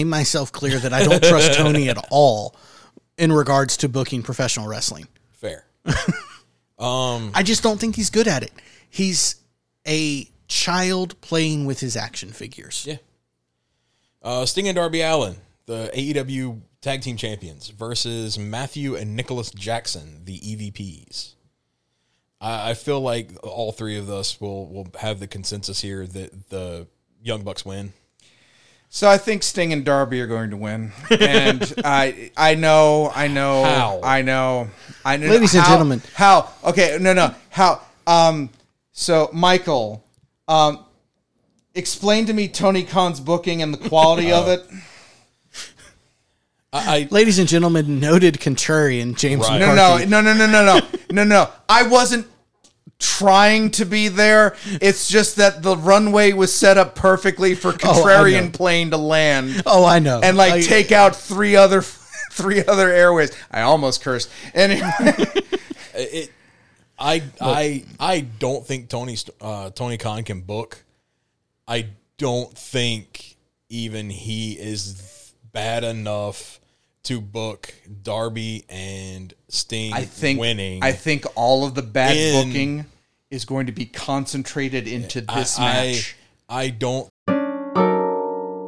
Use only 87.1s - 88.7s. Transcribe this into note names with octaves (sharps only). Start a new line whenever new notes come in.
C#4 D4 D5
F#3 D#4 A4 A#4 D6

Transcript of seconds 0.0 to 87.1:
myself clear that I don't trust Tony at all in regards to booking professional wrestling? Fair. I just don't think he's good at it. He's a child playing with his action figures. Yeah. Uh, Sting and Darby Allin, the AEW Tag Team Champions, versus Matthew and Nicholas Jackson, the EVPs. I, I feel like all three of us will will have the consensus here that the Young Bucks win. So I think Sting and Darby are going to win, and I I know I know How? I know I know. Ladies and gentlemen. how? Okay, no, no, how? Um, so Michael, um, explain to me Tony Khan's booking and the quality of it. I, I Ladies and gentlemen, noted contrarian James Right. No, McCarthy. no, no, no, no, no, no, no, no. I wasn't trying to be there. It's just that the runway was set up perfectly for Oh, contrarian know. plane to land. Oh, I know. and like I- take out three other three other airways. I almost cursed. Anyway, it, I I I don't think Tony St- uh, Tony Khan can book. I don't think even he is bad enough to book Darby and Sting I think winning. I think all of the bad In- booking is going to be concentrated into this I, match. I don't